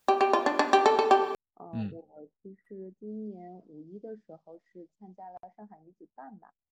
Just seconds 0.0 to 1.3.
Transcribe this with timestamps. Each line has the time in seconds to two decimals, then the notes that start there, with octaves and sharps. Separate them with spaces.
0.08 G4
0.21 G4
0.33 F4
0.46 D4
0.59 D4
0.73 G4
0.86 A4
0.99 A4
1.11 G4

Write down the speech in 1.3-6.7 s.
呃，嗯我其实今年五一的时候是参加了上海女子半马，